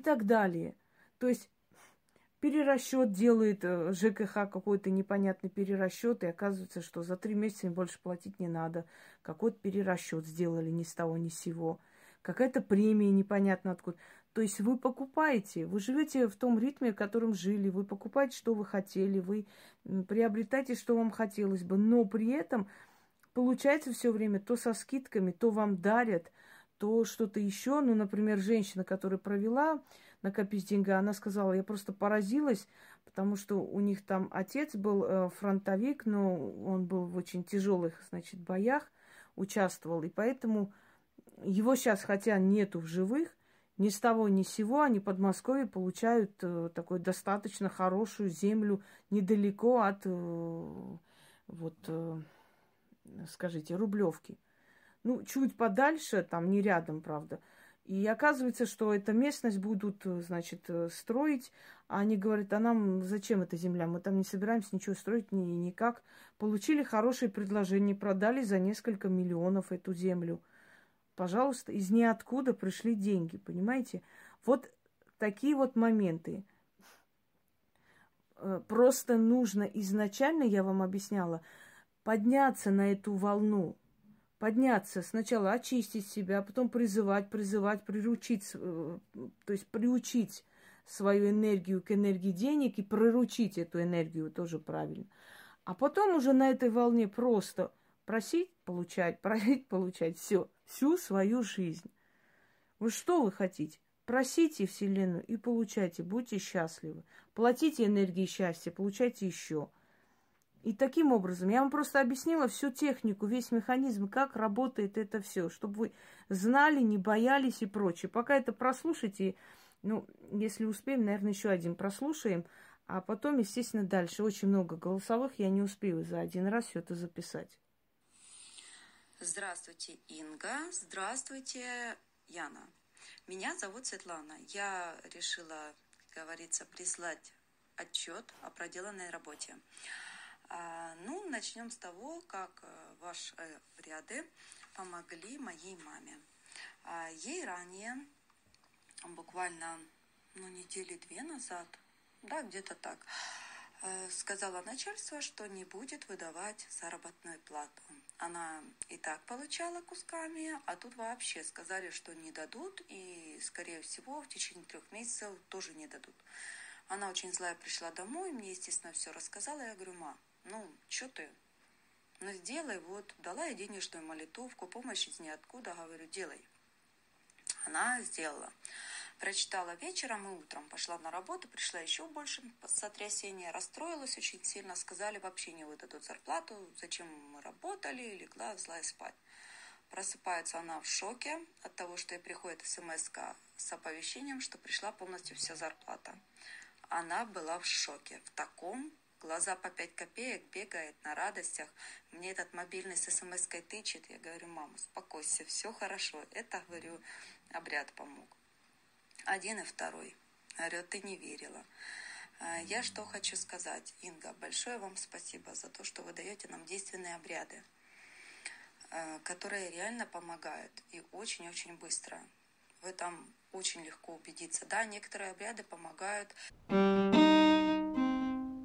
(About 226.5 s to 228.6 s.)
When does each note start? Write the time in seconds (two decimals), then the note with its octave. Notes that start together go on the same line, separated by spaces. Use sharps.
226.70 G3
227.12 D#4
227.95 C4